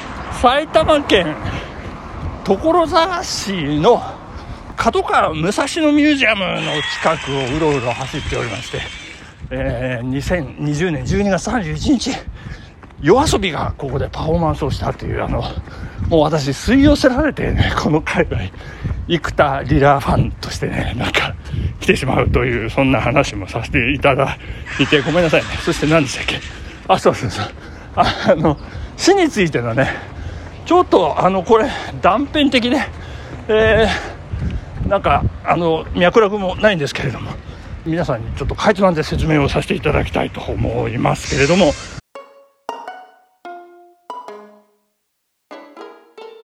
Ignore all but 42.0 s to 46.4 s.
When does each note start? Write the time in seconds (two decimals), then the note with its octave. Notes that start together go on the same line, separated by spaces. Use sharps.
42.15 C#5
42.69 A#5
42.88 F#5
43.45 F4
44.10 B5
44.28 G#3
45.51 D4 E4 C#5
45.77 E4 G#4 A#4
46.18 A4 A#4